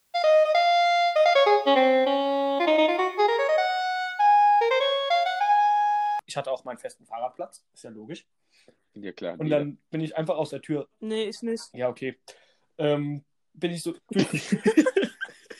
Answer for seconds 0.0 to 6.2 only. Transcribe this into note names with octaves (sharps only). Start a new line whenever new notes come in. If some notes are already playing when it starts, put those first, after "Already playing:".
F5
D#5
D#5
F5
D#5
F5
C#5
G#4
C#4
C4
C#4
F4
D#4
D#4
F4
F#4
G#4
A#4
C#5
D#5
F#5
G#5
A#4
C5
C#5
F5
F#5
G#5